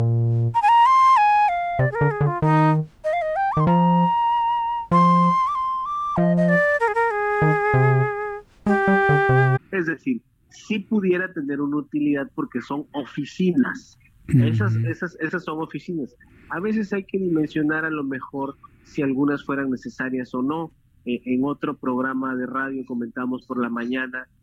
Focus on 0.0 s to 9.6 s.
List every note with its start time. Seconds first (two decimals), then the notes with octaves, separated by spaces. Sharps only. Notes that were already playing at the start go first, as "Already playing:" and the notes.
Already playing: A#2
0.54 A#5
0.62 G#5
0.68 A#5
0.86 C6
1.17 G#5
1.48 F5
1.79 C3 D5
1.91 G#4
1.95 A#4
2.01 D3
2.11 G#4
2.21 D3
2.26 F4
2.42 D#3 D#4
3.04 D#5
3.13 F5
3.22 D#5
3.36 G5
3.52 D6
3.57 D#3 C6
3.67 F3 A#5
4.91 F3 C6
5.47 D6
5.55 C6
5.86 D6
6.16 F3 D#5
6.37 D#5
6.48 D5
6.80 A#4
6.88 G#4
6.95 A#4
7.11 G#4
7.42 D#3
7.74 C3
8.66 G#3 G4
8.88 G3
9.09 D3
9.29 C3